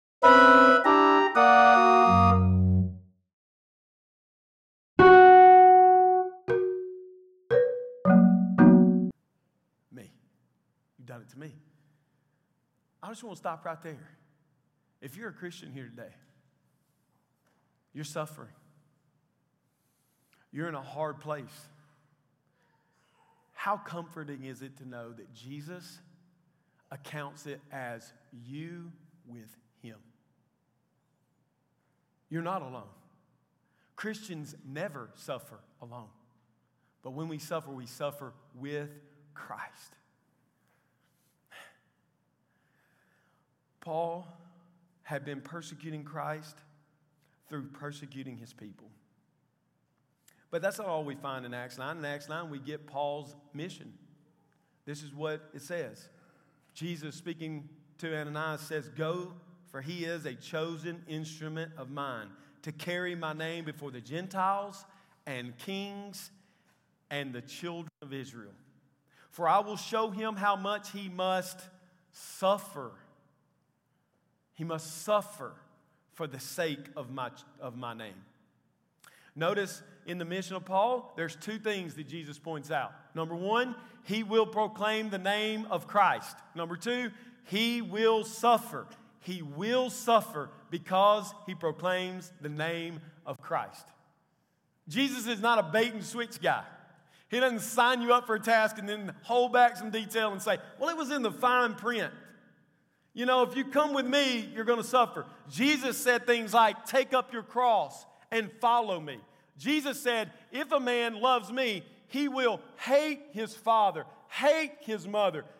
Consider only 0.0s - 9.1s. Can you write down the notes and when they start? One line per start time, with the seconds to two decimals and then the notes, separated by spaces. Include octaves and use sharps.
0.23 C4 C#4 B4 E5 B5
0.85 D4 E4 G4 A#5
1.36 A#3 D5 F#5 D#6
1.75 F#4
2.08 F#2
4.99 F#4
6.48 F#4 A#4
7.51 A#4 B4 C#5
8.05 F#3 G3 A#3
8.58 E3 F#3 A#3 B3 D#4 F#4